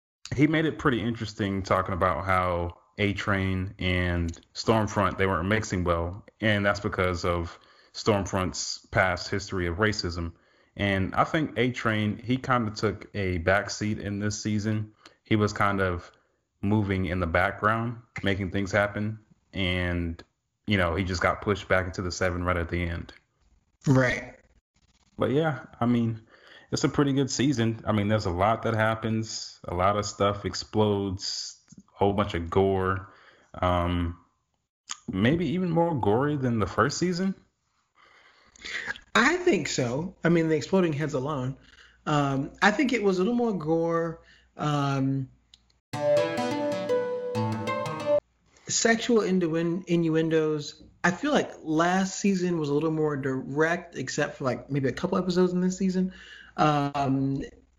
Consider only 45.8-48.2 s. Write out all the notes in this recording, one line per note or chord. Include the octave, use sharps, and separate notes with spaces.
D3
E3
B3
D4
F#3
B4
A2
G2
C5
D#3
D4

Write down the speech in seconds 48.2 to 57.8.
sexual innu- innuendos. I feel like last season was a little more direct, except for like maybe a couple episodes in this season. Um,